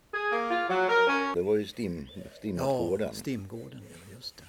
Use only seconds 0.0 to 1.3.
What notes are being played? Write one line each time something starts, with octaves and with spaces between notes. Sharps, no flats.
G#4
A#3
F4
F#3
A#4
C#4